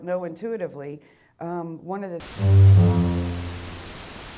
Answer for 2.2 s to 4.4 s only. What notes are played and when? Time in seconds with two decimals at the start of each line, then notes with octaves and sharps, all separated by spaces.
2.39 G2
2.76 F2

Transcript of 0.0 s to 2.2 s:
know intuitively. Um, one of the